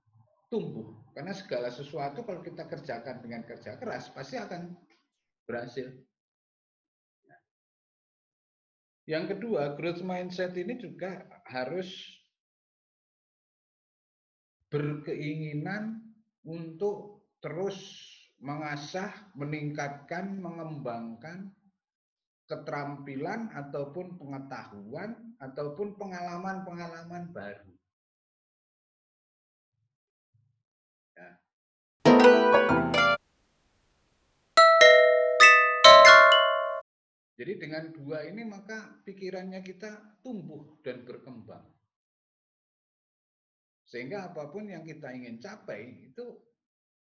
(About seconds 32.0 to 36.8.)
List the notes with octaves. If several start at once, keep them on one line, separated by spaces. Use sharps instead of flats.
A3 B3 E4 A#4 C5 D#5
G4 B4
E4
C#5 C#6
E2 C3 F6
D5 F5
E5 E6
B4 D#5 A#6 C7
D#6 A6 B6 C#7 E7
C#5 D#5 E5 C6 E6 C#7
C#6 F6 F#6 A6 C7
F#7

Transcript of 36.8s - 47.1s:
Jadi dengan dua ini maka pikirannya kita tumbuh dan berkembang. Sehingga apa pun yang kita ingin capai itu